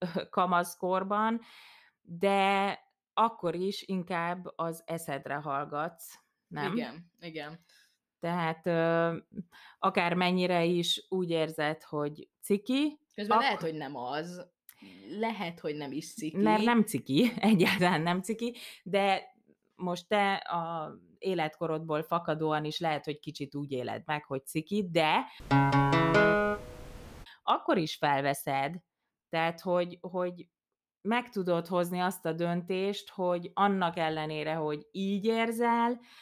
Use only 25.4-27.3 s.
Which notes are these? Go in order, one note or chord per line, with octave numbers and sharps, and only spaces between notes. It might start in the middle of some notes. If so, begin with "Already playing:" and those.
C#3
C#3
E3
G#3